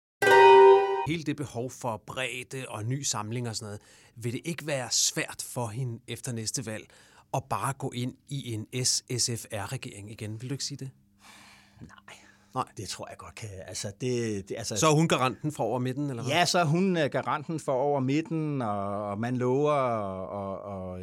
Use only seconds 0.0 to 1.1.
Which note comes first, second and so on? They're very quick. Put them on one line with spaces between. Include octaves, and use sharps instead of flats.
G4 B4 A#5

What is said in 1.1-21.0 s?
hele det behov for bredde og ny samling og sådan noget, vil det ikke være svært for hende efter næste valg at bare gå ind i en S-SFR-regering igen? Vil du ikke sige det? Nej, Nej. det tror jeg godt kan. Altså, det, det, altså, Så er hun garanten for over midten, eller hvad? Ja, så er hun øh, garanten for over midten, og, og man lover, og, og